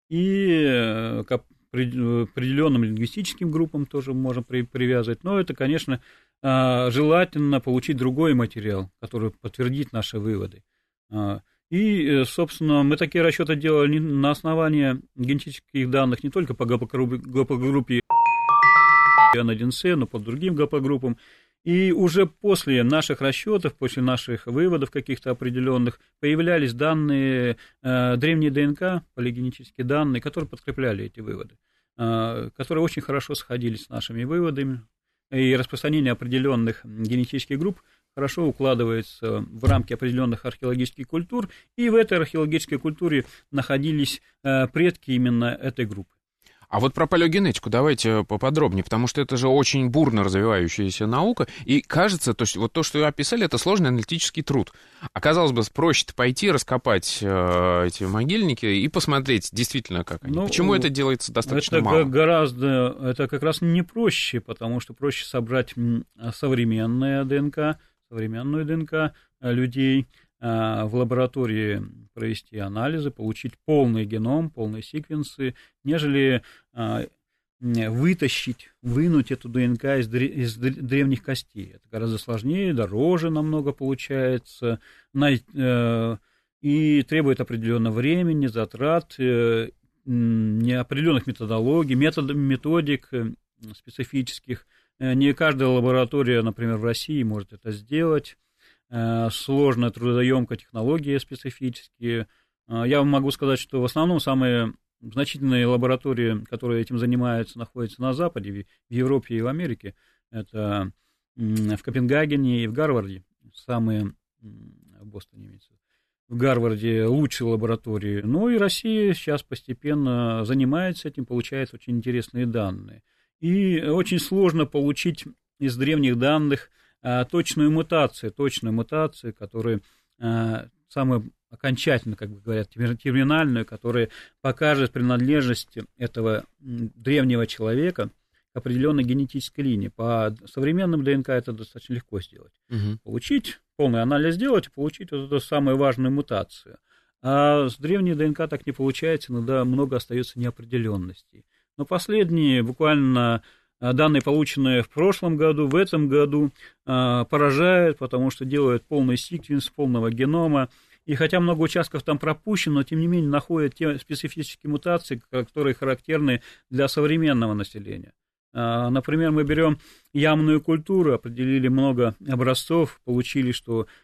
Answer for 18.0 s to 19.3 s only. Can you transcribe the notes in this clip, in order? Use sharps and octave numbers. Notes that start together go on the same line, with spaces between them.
A#5
D#7
D6
B6
E6
B6
B6
A5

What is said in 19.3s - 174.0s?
N1C, но по другим ГП-группам. И уже после наших расчетов, после наших выводов каких-то определенных, появлялись данные, э, древние ДНК, полигенетические данные, которые подкрепляли эти выводы, э, которые очень хорошо сходились с нашими выводами. И распространение определенных генетических групп хорошо укладывается в рамки определенных археологических культур, и в этой археологической культуре находились э, предки именно этой группы. А вот про палеогенетику давайте поподробнее, потому что это же очень бурно развивающаяся наука, и кажется, то есть вот то, что вы описали, это сложный аналитический труд. Оказалось бы, проще пойти раскопать э, эти могильники и посмотреть действительно, как они. Ну, Почему это делается достаточно это мало? гораздо, это как раз не проще, потому что проще собрать современное ДНК, современную ДНК людей, Э, в лаборатории провести анализы, получить полный геном, полные секвенсы, нежели э, вытащить, вынуть эту ДНК из, из древних костей. Это гораздо сложнее, дороже намного получается, э, и требует определенного времени, затрат, неопределенных методологий, метод, методик специфических. Не каждая лаборатория, например, в России может это сделать. Э, сложная, трудоемкая технология специфические. Э, я могу сказать, что в основном самые значительные лаборатории, которые этим занимаются, находятся на Западе, в Европе и в Америке. Это в Копенгагене и в Гарварде. Самые, в Бостоне имеется в Гарварде лучшие лаборатории. Ну и Россия сейчас постепенно занимается этим, получает очень интересные данные. И очень сложно получить из древних данных точную мутацию, точную мутацию, которая э, самую окончательно, как бы говорят, терминальную, которая покажет принадлежность этого древнего человека к определенной генетической линии. По современным ДНК это достаточно легко сделать. Угу. Получить, полный анализ сделать и получить вот эту самую важную мутацию. А с древней ДНК так не получается, иногда много остается неопределенностей. Но последние буквально данные, полученные в прошлом году, в этом году, а, поражают, потому что делают полный секвенс полного генома. И хотя много участков там пропущено, но тем не менее находят те специфические мутации, которые характерны для современного населения. А, например, мы берем ямную культуру, определили много образцов, получили, что а,